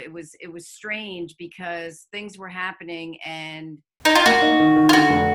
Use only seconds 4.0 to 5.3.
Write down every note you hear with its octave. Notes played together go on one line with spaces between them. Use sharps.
D#4
F4
A#3 F#4
D#4
D#3
D#3
F4
D3 F#4
F1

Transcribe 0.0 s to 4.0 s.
It was it was strange because things were happening and